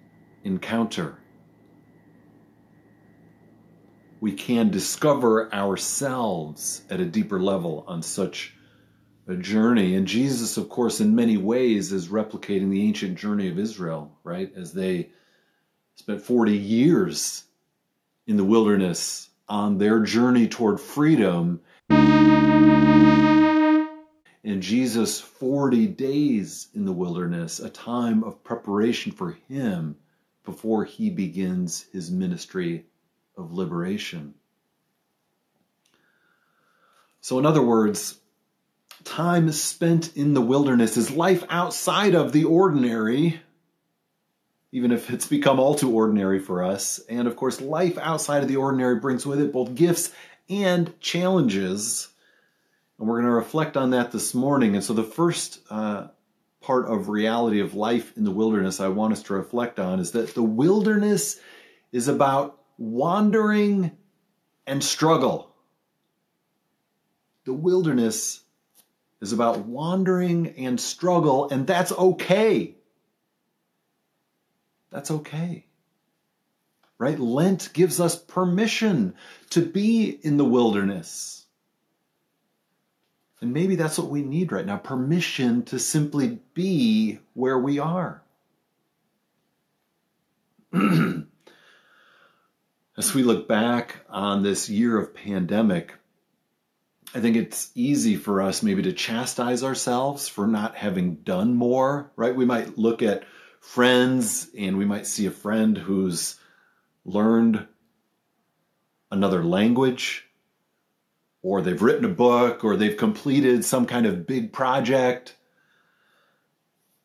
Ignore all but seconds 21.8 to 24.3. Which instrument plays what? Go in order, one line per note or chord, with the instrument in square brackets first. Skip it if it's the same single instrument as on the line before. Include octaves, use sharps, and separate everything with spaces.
[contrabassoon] D2 [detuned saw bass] D#4